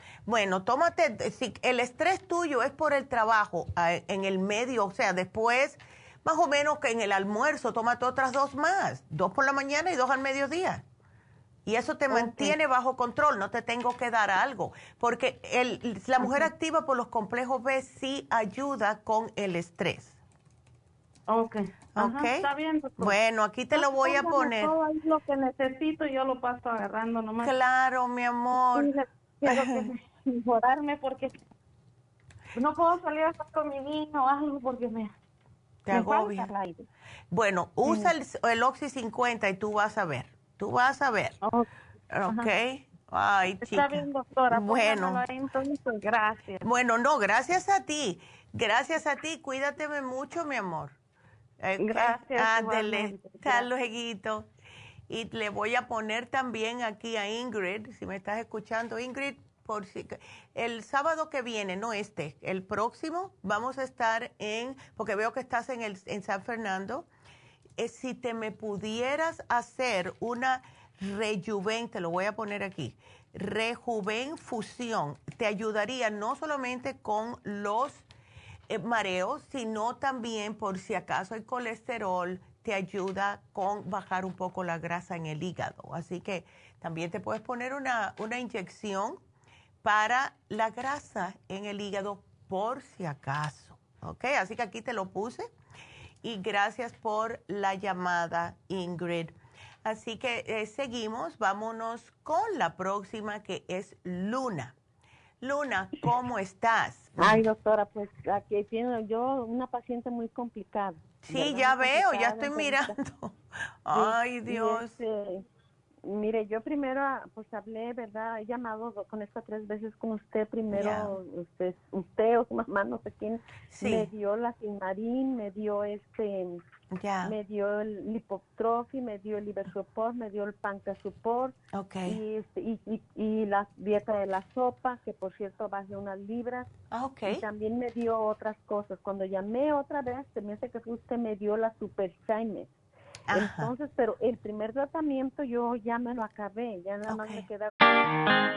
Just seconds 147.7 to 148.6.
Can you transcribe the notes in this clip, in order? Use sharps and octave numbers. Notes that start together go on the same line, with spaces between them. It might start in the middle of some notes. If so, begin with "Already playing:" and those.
A#3 D4 G4
D#3
G#3 C4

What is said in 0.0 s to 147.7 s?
Bueno, tómate, si el estrés tuyo es por el trabajo en el medio, o sea, después, más o menos que en el almuerzo, tómate otras dos más, dos por la mañana y dos al mediodía. Y eso te mantiene bajo control, no te tengo que dar algo, porque el, la mujer activa por los complejos B sí ayuda con el estrés. Ok. está bien, Bueno, aquí te lo voy a poner. Todo lo que necesito yo lo paso agarrando nomás. Claro, mi amor. quiero que mejorarme porque no puedo salir a estar con mi niño o algo porque me... Te agobia. Bueno, usa el, el, Oxy 50 y tú vas a ver. Tú vas a ver. ok. Ay, chica. Está bien, doctora. Bueno. Entonces, gracias. Bueno, no, gracias a ti. Gracias a ti. Cuídateme mucho, mi amor. Gracias. Ándele, hasta luego. Y le voy a poner también aquí a Ingrid, si me estás escuchando, Ingrid, por si el sábado que viene, no este, el próximo, vamos a estar en, porque veo que estás en el en San Fernando, eh, si te me pudieras hacer una rejuven, te lo voy a poner aquí, rejuven fusión, te ayudaría no solamente con los eh, mareos, sino también por si acaso el colesterol te ayuda con bajar un poco la grasa en el hígado. Así que también te puedes poner una, una inyección para la grasa en el hígado por si acaso. ¿Ok? Así que aquí te lo puse. Y gracias por la llamada, Ingrid. Así que eh, seguimos, vámonos con la próxima que es Luna. Luna, ¿cómo estás? Ay, doctora, pues aquí tiene yo una paciente muy complicada. Sí, ya veo, ya estoy mirando. Ay, Dios. Este, mire, yo primero, pues hablé, ¿verdad? He llamado con esto tres veces con usted. Primero, usted, usted o su mamá, no sé quién, me dio la Silmarín, me dio este me dio el lipotrophy, me dio el liver support, me dio el pancreas support. Este, y, y, y, la dieta de la sopa, que por cierto bajé unas libras. Ah, y también me dio otras cosas. Cuando llamé otra vez, se me hace que usted me dio la super shine. Entonces, pero el primer tratamiento yo ya me lo acabé, ya nada más me queda